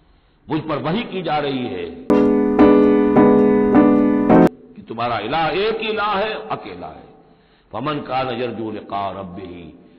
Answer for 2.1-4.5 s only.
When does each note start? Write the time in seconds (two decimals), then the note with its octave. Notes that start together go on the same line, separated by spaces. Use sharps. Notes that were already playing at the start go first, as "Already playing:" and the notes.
Already playing: G#3 B3 D4
2.59 G#3 B3 D4
3.16 G#3 B3 D4
3.73 G#3 B3 D4
4.29 F3 A3 C4 D#4 F#4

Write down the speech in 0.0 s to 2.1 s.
मुझ पर वही की जा रही है